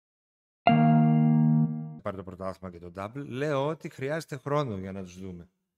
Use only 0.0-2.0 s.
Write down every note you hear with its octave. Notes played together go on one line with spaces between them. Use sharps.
D#3 A#3 F5